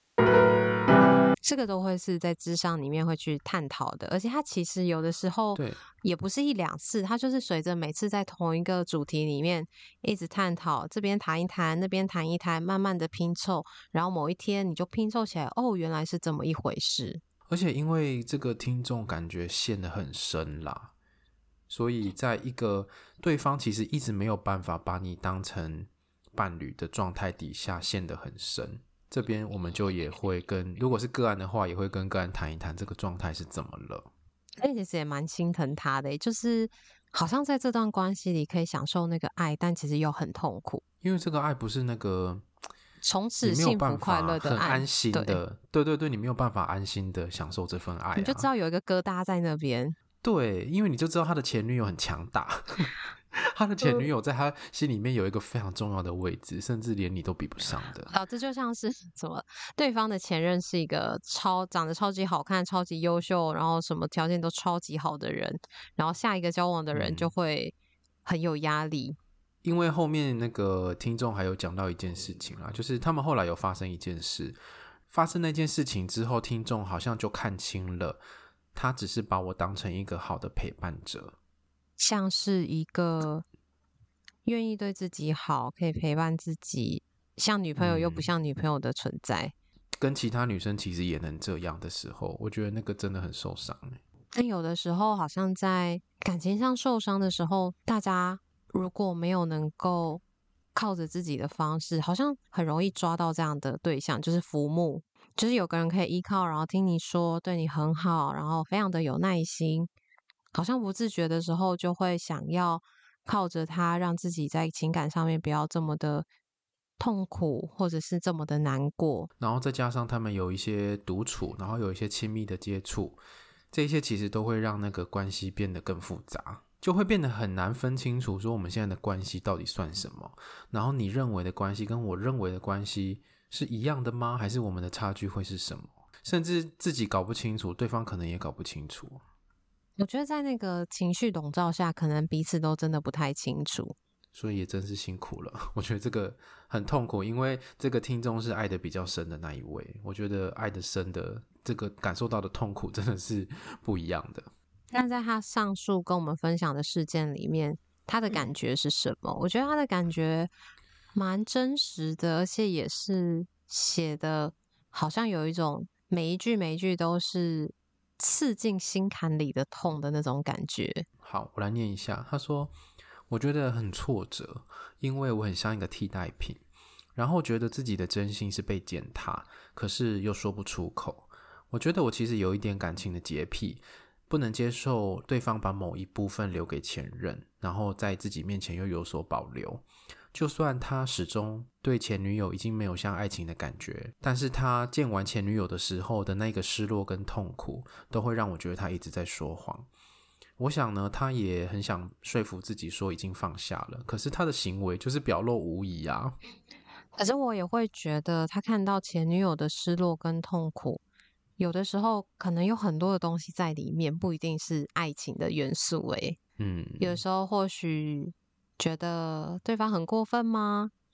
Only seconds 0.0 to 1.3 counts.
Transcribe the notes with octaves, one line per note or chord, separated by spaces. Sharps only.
A2 F#3 A#4
B4
A#4
C3 E3 G3 B4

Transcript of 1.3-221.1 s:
这个都会是在智商里面会去探讨的，而且它其实有的时候也不是一两次，它就是随着每次在同一个主题里面一直探讨，这边谈一谈，那边谈一谈，慢慢的拼凑，然后某一天你就拼凑起来，哦，原来是这么一回事。而且因为这个听众感觉陷得很深啦。所以，在一个对方其实一直没有办法把你当成伴侣的状态底下，陷得很深。这边我们就也会跟，如果是个案的话，也会跟个案谈一谈这个状态是怎么了。哎，其实也蛮心疼他的，就是好像在这段关系里可以享受那个爱，但其实又很痛苦，因为这个爱不是那个从此幸福快乐的爱，很安心的。对，对对对，你没有办法安心的享受这份爱啊，你就知道有一个疙瘩在那边。对，因为你就知道他的前女友很强大，他的前女友在他心里面有一个非常重要的位置，甚至连你都比不上的。啊，这就像是什么？对方的前任是一个超长得超级好看、超级优秀，然后什么条件都超级好的人，然后下一个交往的人就会很有压力。因为后面那个听众还有讲到一件事情啦，就是他们后来有发生一件事，发生那件事情之后，听众好像就看清了，他只是把我当成一个好的陪伴者，像是一个愿意对自己好，可以陪伴自己，像女朋友又不像女朋友的存在。嗯跟其他女生其实也能这样的时候，我觉得那个真的很受伤。但有的时候，好像在感情上受伤的时候，大家如果没有能够靠着自己的方式，好像很容易抓到这样的对象，就是浮木，就是有个人可以依靠，然后听你说，对你很好，然后非常的有耐心，好像不自觉的时候就会想要靠着他，让自己在情感上面不要这么的。痛苦，或者是这么的难过，然后再加上他们有一些独处，然后有一些亲密的接触，这些其实都会让那个关系变得更复杂，就会变得很难分清楚，说我们现在的关系到底算什么？然后你认为的关系跟我认为的关系是一样的吗？还是我们的差距会是什么？甚至自己搞不清楚，对方可能也搞不清楚。我觉得在那个情绪笼罩下，可能彼此都真的不太清楚。所以也真是辛苦了， 我觉得这个很痛苦，因为这个听众是爱的比较深的那一位，我觉得爱的深的这个感受到的痛苦真的是不一样的。但在他上述跟我们分享的事件里面，他的感觉是什么？我觉得他的感觉蛮真实的，而且也是写的，好像有一种每一句每一句都是刺进心坎里的痛的那种感觉。好，我来念一下，他说。我觉得很挫折，因为我很像一个替代品，然后觉得自己的真心是被践踏，可是又说不出口。我觉得我其实有一点感情的洁癖，不能接受对方把某一部分留给前任，然后在自己面前又有所保留。就算他始终对前女友已经没有像爱情的感觉，但是他见完前女友的时候的那个失落跟痛苦，都会让我觉得他一直在说谎。我想呢，他也很想说服自己说已经放下了，可是他的行为就是表露无遗啊。可是我也会觉得，他看到前女友的失落跟痛苦，有的时候可能有很多的东西在里面，不一定是爱情的元素。诶，嗯，有时候或许觉得对方很过分吗？